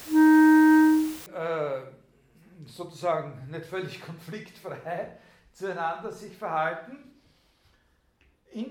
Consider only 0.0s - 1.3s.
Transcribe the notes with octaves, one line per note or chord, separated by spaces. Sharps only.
D#4